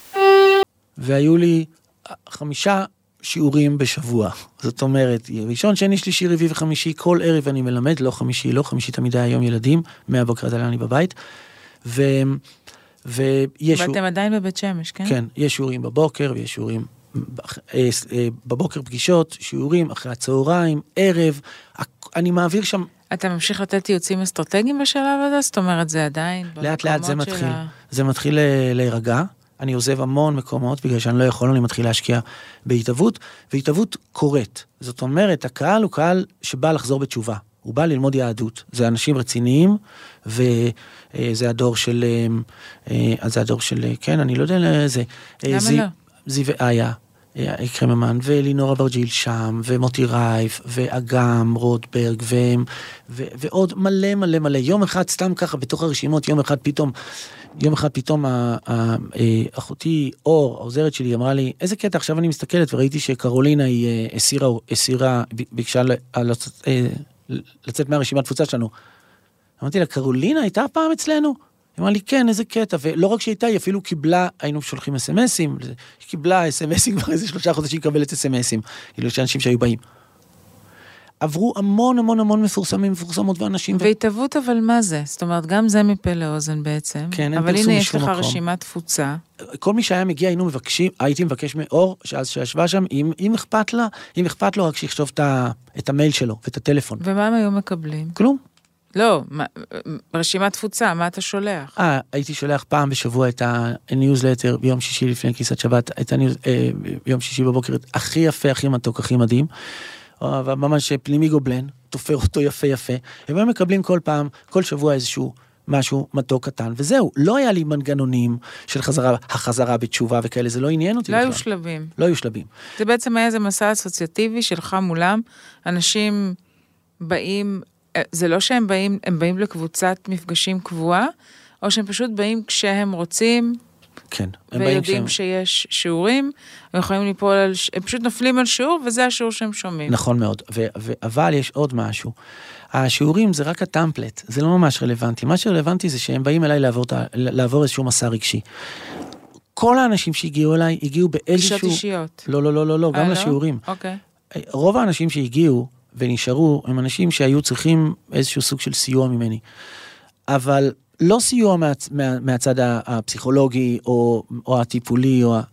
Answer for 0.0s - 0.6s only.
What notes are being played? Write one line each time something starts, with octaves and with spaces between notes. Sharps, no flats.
G4